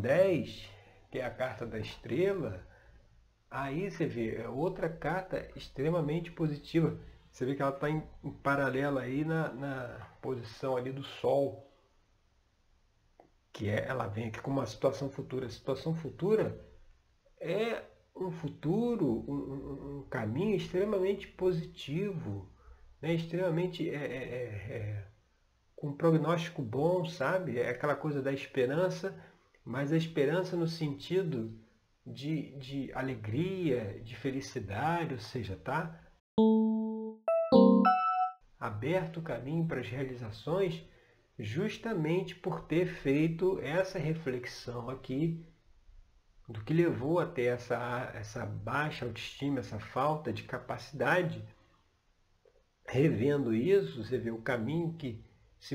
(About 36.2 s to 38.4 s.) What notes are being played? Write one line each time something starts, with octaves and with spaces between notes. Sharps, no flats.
A3
E5
G3 A#3 C4
F#5 E6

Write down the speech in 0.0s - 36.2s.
10, que é a carta da estrela, aí você vê, é outra carta extremamente positiva. Você vê que ela está em, em paralelo aí na, na posição ali do Sol, que é, ela vem aqui com uma situação futura. A situação futura é um futuro, um, um caminho extremamente positivo, né? extremamente é, é, é, é com prognóstico bom, sabe? É aquela coisa da esperança, mas a esperança no sentido de, de alegria, de felicidade, ou seja, tá